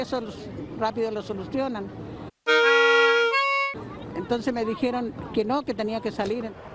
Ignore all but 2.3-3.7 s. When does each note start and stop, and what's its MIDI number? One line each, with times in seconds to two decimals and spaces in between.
2.48 2.58 63
2.48 3.30 70
2.64 3.21 61
3.32 3.68 73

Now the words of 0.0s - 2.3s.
eso rápido lo solucionan.